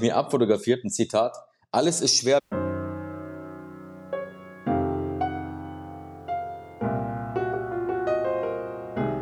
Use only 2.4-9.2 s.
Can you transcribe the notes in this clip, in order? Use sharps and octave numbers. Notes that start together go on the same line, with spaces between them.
F#2 D#3 C5
C#5
F2 C3 D#3 F5
F#5
F5
C2 A#2 A#4
F#4
F#4
F4
F#4
D#5
C5
A#4
C2 C3 D#3 G#4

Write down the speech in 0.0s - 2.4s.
mir abfotografiert, ein Zitat. Alles ist schwer,